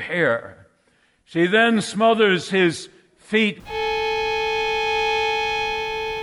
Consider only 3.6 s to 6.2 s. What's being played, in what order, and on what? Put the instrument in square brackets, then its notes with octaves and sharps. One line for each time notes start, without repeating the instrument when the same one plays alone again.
[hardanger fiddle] A4 G#5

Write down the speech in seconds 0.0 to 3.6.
hair. She then smothers his feet